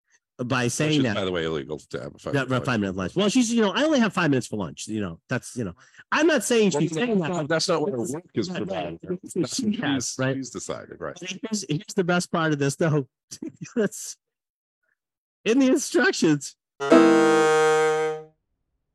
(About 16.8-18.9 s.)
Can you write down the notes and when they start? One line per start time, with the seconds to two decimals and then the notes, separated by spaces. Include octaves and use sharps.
16.81 C#3
16.90 D#3 G#3 B3 E4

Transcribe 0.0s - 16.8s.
by saying that. by the way, illegal to have a five. Yeah, right, five minute lunch. Well, she's you know I only have five minutes for lunch. You know that's you know I'm not saying Well, she's saying that. not, that's not what her work is Right, right. providing. That's what she has, She's- right? She's decided, right? Here's, here's the best part of this, though. That's in the instructions.